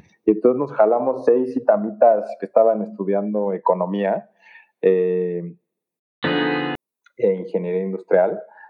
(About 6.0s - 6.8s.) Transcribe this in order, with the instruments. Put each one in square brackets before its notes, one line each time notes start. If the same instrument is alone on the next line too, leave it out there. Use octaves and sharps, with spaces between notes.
[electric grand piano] D3 F3 [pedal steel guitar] B3 D#4 G#4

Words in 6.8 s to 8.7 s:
e ingeniería industrial